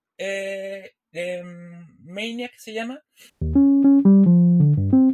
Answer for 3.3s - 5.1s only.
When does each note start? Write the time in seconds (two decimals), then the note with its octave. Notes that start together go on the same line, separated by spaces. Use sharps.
3.42 D#2
3.55 C#4
3.84 C#4
4.05 G3
4.26 F3
4.60 D3
4.78 G2
4.93 C4